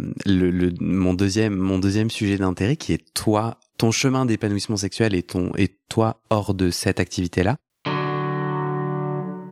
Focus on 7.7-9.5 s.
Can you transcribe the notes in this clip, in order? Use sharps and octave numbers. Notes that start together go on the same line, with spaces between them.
D3 F#3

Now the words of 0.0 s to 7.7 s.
mon deuxième mon deuxième sujet d'intérêt qui est toi, ton chemin d'épanouissement sexuel et ton et toi hors de cette activité-là.